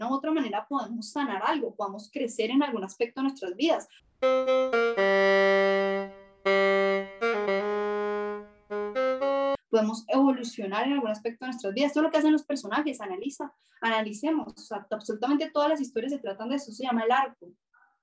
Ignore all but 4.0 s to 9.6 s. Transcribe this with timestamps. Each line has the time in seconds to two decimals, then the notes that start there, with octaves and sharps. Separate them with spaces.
4.23 C4
4.47 C4
4.73 A#3
4.98 G3
6.46 G3
7.22 A#3
7.34 G#3
7.47 G3
7.60 G#3
8.71 G#3
8.95 C4
9.21 C#4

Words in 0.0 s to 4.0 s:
una u otra manera podamos sanar algo, podamos crecer en algún aspecto de nuestras vidas,